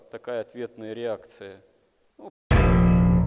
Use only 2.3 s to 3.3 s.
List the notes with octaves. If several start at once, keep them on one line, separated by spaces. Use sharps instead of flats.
F1 A#1 D#2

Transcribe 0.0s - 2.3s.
такая ответная реакция. Ну,